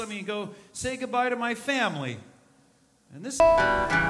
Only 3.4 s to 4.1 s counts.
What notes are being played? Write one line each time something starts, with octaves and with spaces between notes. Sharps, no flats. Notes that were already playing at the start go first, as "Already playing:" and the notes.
Already playing: E4
B2 G3
C#3 E3 G3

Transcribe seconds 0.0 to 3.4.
let me go say goodbye to my family. And this